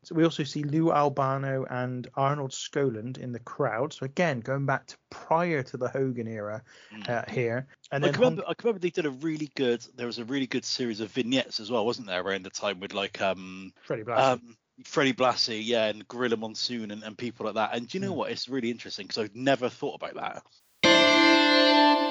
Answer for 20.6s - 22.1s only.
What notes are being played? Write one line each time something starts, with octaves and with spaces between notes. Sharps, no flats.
D4 E4 C5